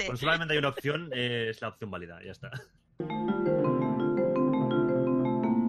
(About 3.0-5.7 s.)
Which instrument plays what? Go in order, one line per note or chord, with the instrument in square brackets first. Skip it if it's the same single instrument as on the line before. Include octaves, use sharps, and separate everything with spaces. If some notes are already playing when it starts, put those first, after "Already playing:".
Already playing: [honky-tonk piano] D#3 F3
[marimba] A3
[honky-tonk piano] G3 [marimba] F4
[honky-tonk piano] D#3 [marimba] C5
[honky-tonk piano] D3
[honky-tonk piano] C3 [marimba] C4
[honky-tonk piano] A#2 [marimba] A3
[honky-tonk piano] D3 [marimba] F4
[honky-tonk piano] G3 [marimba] C5
[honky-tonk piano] F3
[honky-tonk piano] D3 [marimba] C4
[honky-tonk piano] D#3
[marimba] A3
[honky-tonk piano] C3
[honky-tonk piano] D3 [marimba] F4
[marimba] C5
[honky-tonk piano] C3
[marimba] C4
[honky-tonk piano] C3
[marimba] A3
[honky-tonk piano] A2 [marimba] A#3